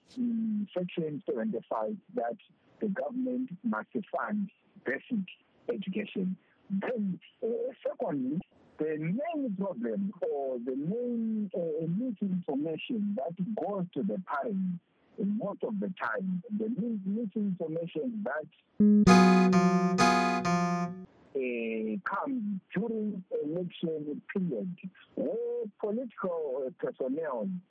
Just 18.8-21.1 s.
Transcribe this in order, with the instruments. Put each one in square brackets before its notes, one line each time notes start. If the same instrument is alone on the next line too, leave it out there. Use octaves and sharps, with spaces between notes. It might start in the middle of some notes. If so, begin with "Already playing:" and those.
Already playing: [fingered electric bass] G#3
[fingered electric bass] F#3 [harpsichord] B3 F4 G#4 B4
[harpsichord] F3
B3 F4 G#4 B4
F3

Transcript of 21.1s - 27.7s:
uh, comes during election period, where political personnel